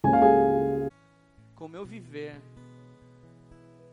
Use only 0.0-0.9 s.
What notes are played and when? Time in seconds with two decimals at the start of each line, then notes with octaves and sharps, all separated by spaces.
0.04 C#2 C#3 A#3 G#5
0.13 F5
0.22 G#4 G#5